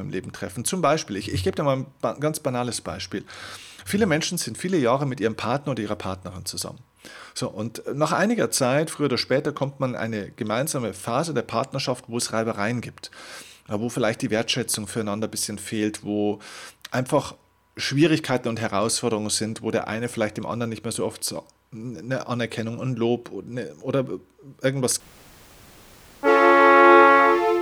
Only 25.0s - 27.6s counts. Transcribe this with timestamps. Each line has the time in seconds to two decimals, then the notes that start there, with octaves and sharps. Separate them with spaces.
26.25 C#4 F4 A4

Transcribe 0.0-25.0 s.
im Leben treffen. Zum Beispiel, ich, ich gebe dir mal ein ganz banales Beispiel. Viele Menschen sind viele Jahre mit ihrem Partner oder ihrer Partnerin zusammen. So, und nach einiger Zeit, früher oder später, kommt man in eine gemeinsame Phase der Partnerschaft, wo es Reibereien gibt, wo vielleicht die Wertschätzung füreinander ein bisschen fehlt, wo einfach Schwierigkeiten und Herausforderungen sind, wo der eine vielleicht dem anderen nicht mehr so oft so eine Anerkennung und Lob oder irgendwas